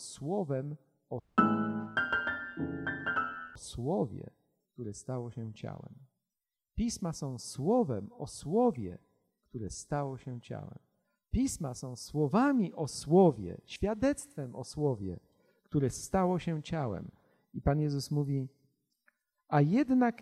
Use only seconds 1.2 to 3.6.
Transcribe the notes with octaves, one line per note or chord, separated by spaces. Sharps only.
A2 E3 G#3 E6 F#6
F6 G6
F6 G6
G6 A6
F2 C#3 E3
G6 A6
F6 G6
E6 F#6